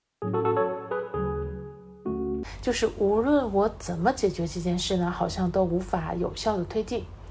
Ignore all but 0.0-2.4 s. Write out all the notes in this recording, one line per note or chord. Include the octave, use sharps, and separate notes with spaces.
A2 F#3 C#4 G#4
F#4 A4
F#4 A4
A4 C#5
G#4 B4
D2 C#3 F#3 G#4
D2 D3 F#3 A3 C#4 F#4